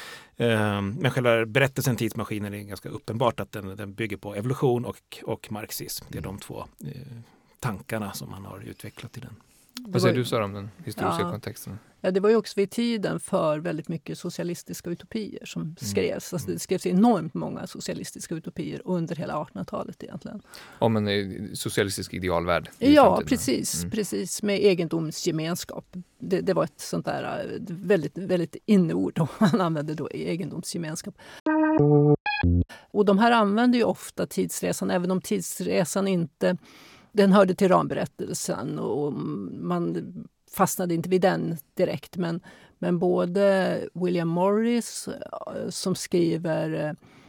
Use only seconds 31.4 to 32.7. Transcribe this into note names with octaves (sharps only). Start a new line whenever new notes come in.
D#4
D3
G#5
F2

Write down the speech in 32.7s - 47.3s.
Och de här använde ju ofta tidsresan, även om tidsresan inte den hörde till ramberättelsen och man fastnade inte vid den direkt. Men, men både William Morris eh, som skriver